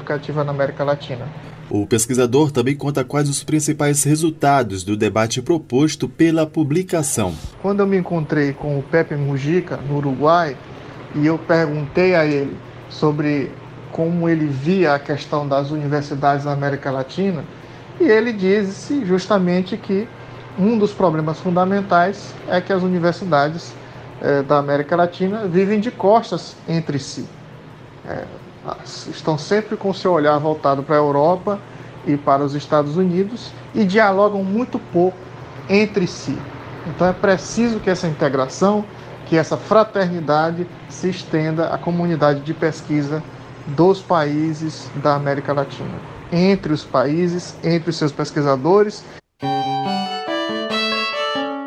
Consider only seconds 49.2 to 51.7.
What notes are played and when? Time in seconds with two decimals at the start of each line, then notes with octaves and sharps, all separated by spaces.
49.42 C#3 G5
49.64 C#3
49.85 G3 F#5
50.06 A4
50.28 E4 D5
50.49 A3
50.70 A3 E5
50.92 C#5
51.13 A4 D5
51.35 C#4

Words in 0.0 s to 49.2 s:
educativa na América Latina. O pesquisador também conta quais os principais resultados do debate proposto pela publicação. Quando eu me encontrei com o Pepe Mujica, no Uruguai, e eu perguntei a ele sobre como ele via a questão das universidades na América Latina, e ele disse justamente que um dos problemas fundamentais é que as universidades eh, da América Latina vivem de costas entre si. É, estão sempre com seu olhar voltado para a Europa e para os Estados Unidos e dialogam muito pouco entre si. Então é preciso que essa integração, que essa fraternidade se estenda à comunidade de pesquisa dos países da América Latina, entre os países, entre os seus pesquisadores,